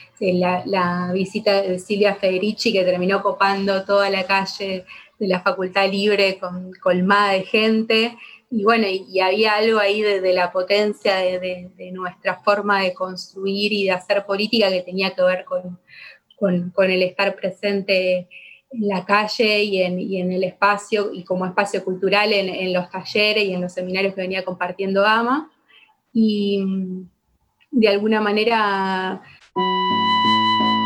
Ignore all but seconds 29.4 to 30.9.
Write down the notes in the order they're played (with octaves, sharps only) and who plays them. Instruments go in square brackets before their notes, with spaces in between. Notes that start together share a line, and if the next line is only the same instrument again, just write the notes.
[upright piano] F#3 [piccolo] B5
[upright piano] A1
A2
A1